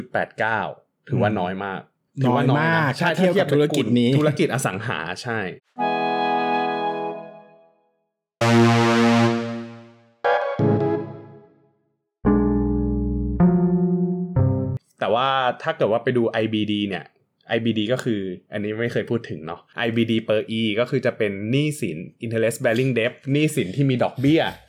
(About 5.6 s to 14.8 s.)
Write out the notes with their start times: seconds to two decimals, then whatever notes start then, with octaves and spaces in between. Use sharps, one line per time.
5.79 E3 G#3 B3 G#5
8.41 A#2
10.25 B4 C#5 D5 F5 G5 G#5
10.41 C#5
10.59 A2 C#3 E3 G#3
10.80 E4 G#4
12.25 B1 G#3 D4
13.40 F3 F#3
14.36 G2 C3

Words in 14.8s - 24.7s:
แต่ว่า ถ้าเกิดว่าไปดู IBD เนี่ย IBD ก็คือ อันนี้ไม่เคยพูดถึงเนาะ IBD per E ก็คือจะเป็นหนี้สิน interest bearing debt หนี้สินที่มีดอกเบี้ย